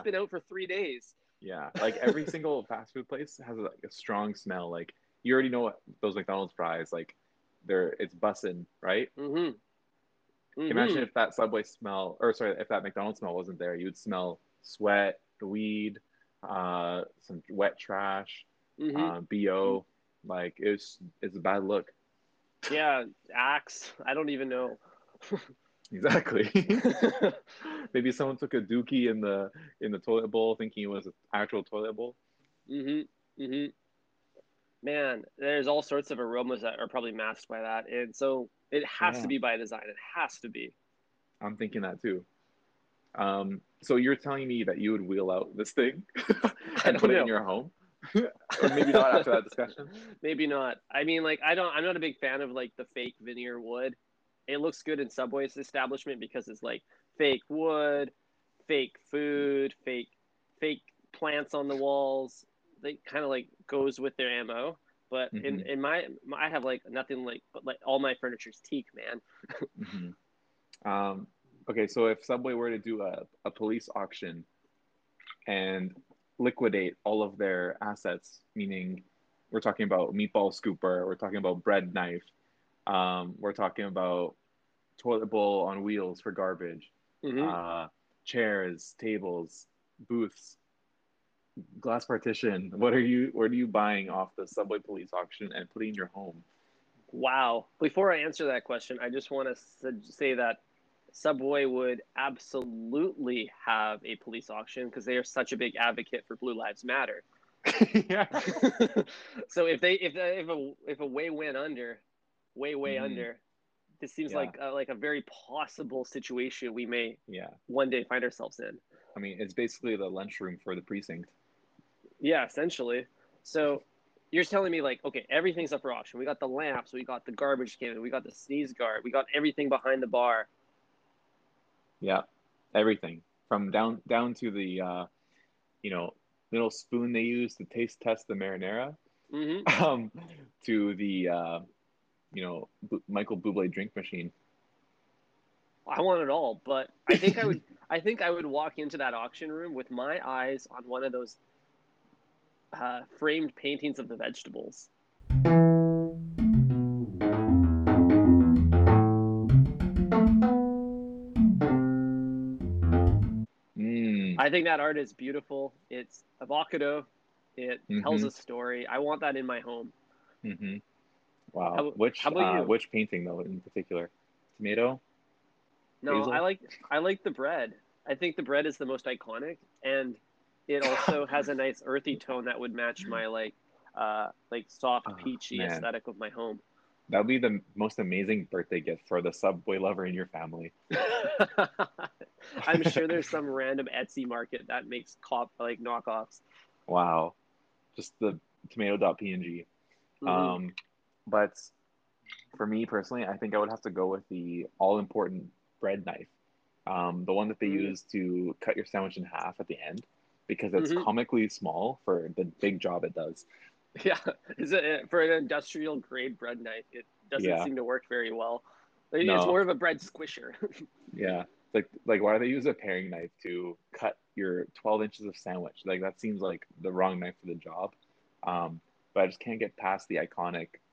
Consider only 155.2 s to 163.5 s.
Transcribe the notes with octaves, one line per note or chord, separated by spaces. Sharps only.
C3
E3
A3
C3
B2
F2
G#2
A2
F2
E2
G#2
F2
G#2
F2
E2
E2
F2
A2
C3
D3
F3
F3
A3
A3
B3
A3
C3
D3
C3
F2
E2
F2
G#2
A2